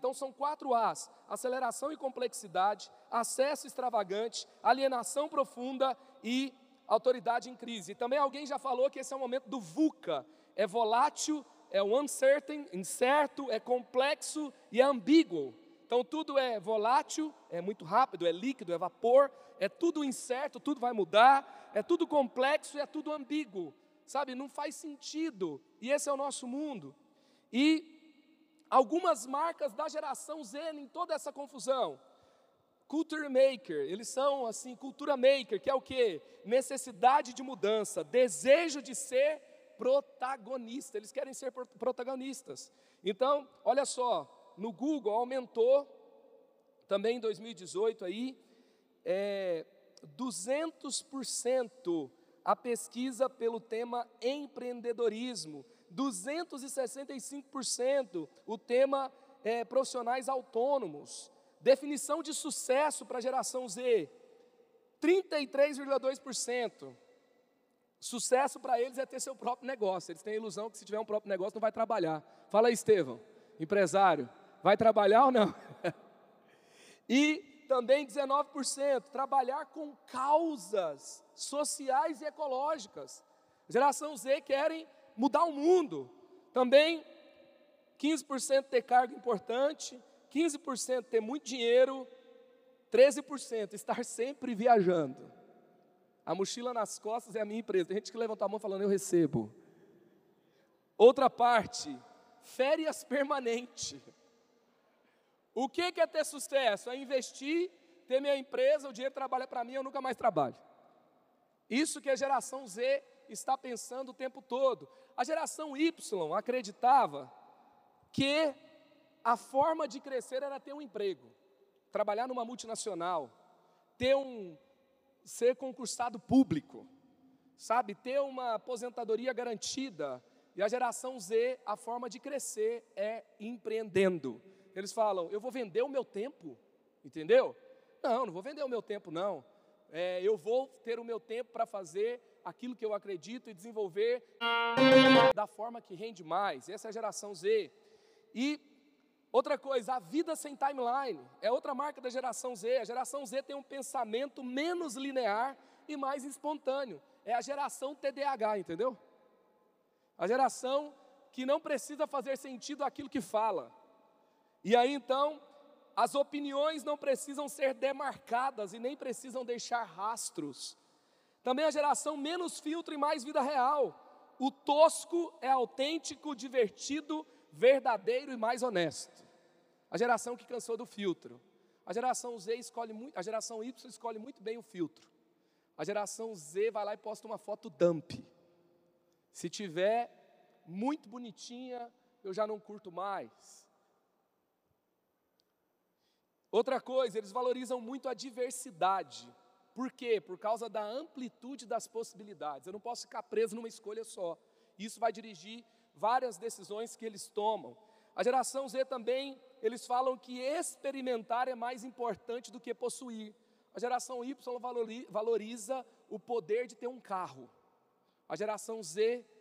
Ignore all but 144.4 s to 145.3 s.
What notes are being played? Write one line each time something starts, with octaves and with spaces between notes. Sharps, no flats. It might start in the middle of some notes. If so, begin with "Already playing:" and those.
Already playing: A#3
C4
C4
C4
A#3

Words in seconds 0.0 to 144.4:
Então, são quatro As: aceleração e complexidade, acesso extravagante, alienação profunda e autoridade em crise. E também alguém já falou que esse é o momento do VUCA: é volátil, é uncertain, incerto, é complexo e é ambíguo. Então tudo é volátil, é muito rápido, é líquido, é vapor, é tudo incerto, tudo vai mudar, é tudo complexo e é tudo ambíguo. Sabe, não faz sentido. E esse é o nosso mundo. E algumas marcas da geração Z em toda essa confusão. Culture maker, eles são assim, cultura maker, que é o que? Necessidade de mudança, desejo de ser protagonista, eles querem ser protagonistas. Então, olha só, no Google aumentou também em 2018 aí é, 200% a pesquisa pelo tema empreendedorismo, 265% o tema é, profissionais autônomos, definição de sucesso para a geração Z, 33,2%. Sucesso para eles é ter seu próprio negócio. Eles têm a ilusão que se tiver um próprio negócio não vai trabalhar. Fala aí, Estevão, empresário. Vai trabalhar ou não? e também 19%, trabalhar com causas sociais e ecológicas. Geração Z querem mudar o mundo. Também 15% ter cargo importante, 15% ter muito dinheiro, 13% estar sempre viajando. A mochila nas costas é a minha empresa. Tem gente que levanta a mão falando, eu recebo. Outra parte, férias permanente. O que é ter sucesso? É investir, ter minha empresa, o dinheiro trabalha para mim, eu nunca mais trabalho. Isso que a geração Z está pensando o tempo todo. A geração Y acreditava que a forma de crescer era ter um emprego, trabalhar numa multinacional, ter um ser concursado público, sabe, ter uma aposentadoria garantida. E a geração Z, a forma de crescer é empreendendo. Eles falam, eu vou vender o meu tempo, entendeu? Não, não vou vender o meu tempo, não. É, eu vou ter o meu tempo para fazer aquilo que eu acredito e desenvolver